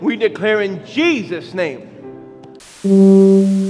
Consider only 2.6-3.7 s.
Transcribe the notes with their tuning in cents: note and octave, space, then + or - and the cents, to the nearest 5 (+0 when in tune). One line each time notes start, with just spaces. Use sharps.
G3 -20